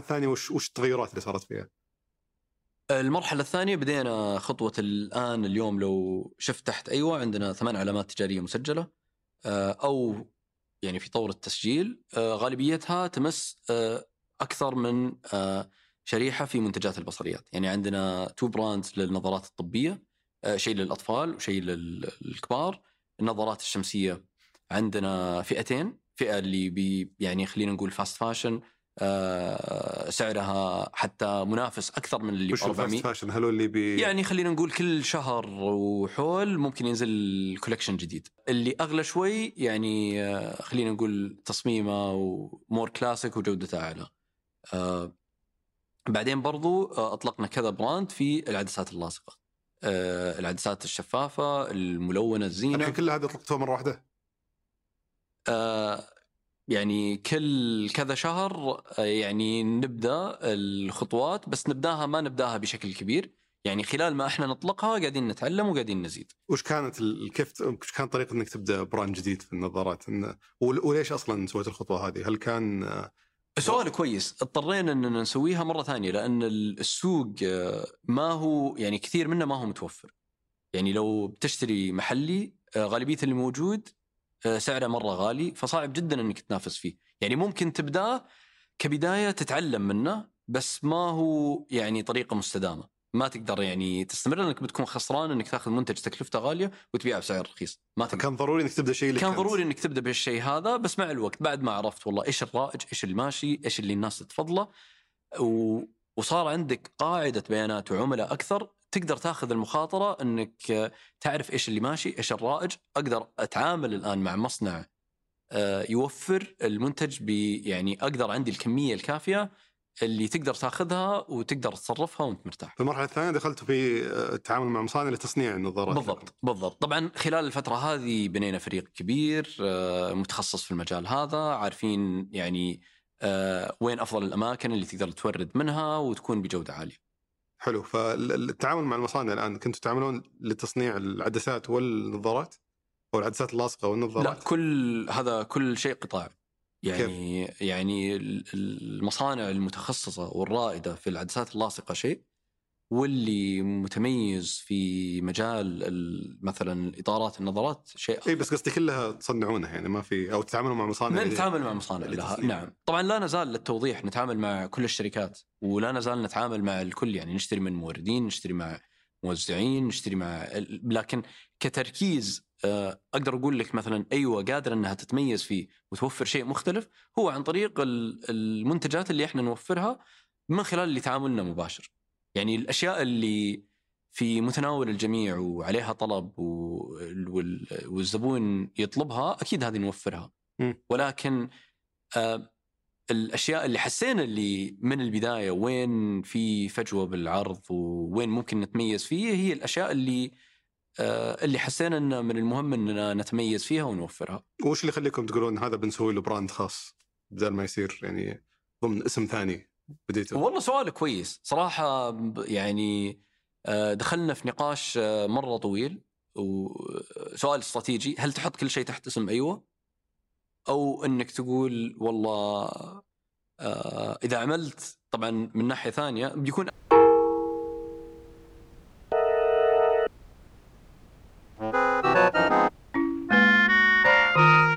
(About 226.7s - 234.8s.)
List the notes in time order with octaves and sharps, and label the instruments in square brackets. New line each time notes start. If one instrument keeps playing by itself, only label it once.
[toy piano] E4 G#4 A#4 G#5 A#5 C#6
[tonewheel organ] A4 A#4 D#5 E5 F#5
[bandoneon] A2
C4 G#4 B4
C3 E3 F#4 G4 E6
B2 F3 F#3 B4 C#5 A5
F#2 E3 F3 D#4 D#5 F6
F3 G#3 B3 C4 D#4 G#4
[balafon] C#4 E4
[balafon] G#3 A#3 B4 [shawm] F4
[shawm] F#4
[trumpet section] D4 F#4 F5 [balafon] C5 D5 B5 [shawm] A#5
[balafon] D#3 F4 [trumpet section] A#4 [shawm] D#6